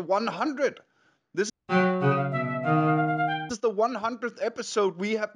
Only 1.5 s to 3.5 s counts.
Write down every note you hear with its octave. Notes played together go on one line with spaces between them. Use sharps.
F#3 G5
C#3 F#5
F5
B2 E5
E5
D#3 F5
F5
F5
F5
F5
F5
G5